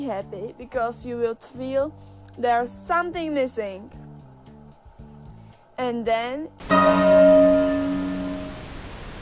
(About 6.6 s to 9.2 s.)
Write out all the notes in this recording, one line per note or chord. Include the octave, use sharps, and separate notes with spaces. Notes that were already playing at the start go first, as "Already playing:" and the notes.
F#2 D#5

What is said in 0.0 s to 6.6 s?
happy because you will feel there's something missing. And then